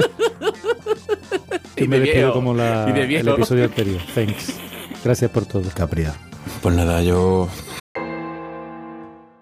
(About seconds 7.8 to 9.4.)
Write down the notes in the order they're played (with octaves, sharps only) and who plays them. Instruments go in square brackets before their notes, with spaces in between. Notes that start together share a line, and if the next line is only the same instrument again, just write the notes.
[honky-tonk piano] D#2 E3 C5 C7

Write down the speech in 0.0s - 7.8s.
Y me de despido viejo. como la, el episodio anterior. Thanks. Gracias por todo. Capria. Pues nada, yo